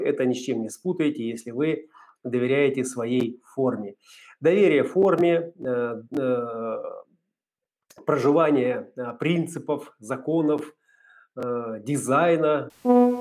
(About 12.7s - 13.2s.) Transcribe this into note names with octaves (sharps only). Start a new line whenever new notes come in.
B3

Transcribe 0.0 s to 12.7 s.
это ни с чем не спутаете, если вы доверяете своей форме. Доверие форме, э, проживание принципов, законов, Э, дизайна